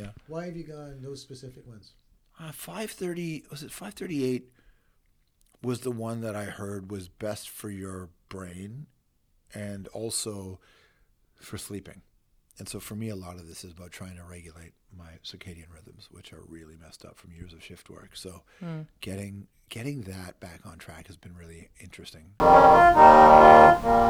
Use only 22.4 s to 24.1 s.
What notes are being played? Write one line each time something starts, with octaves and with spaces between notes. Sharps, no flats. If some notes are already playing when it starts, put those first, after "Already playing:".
Already playing: F2 D#3 G3
C#4
F4
D#2 D#3 G3 D#4
F4
A#2 G3 A#3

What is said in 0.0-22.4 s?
Yeah. Why have you gone those specific ones? Uh, 530, was it 538 was the one that I heard was best for your brain and also for sleeping. And so for me, a lot of this is about trying to regulate my circadian rhythms, which are really messed up from years of shift work. So hmm. getting getting that back on track has been really interesting.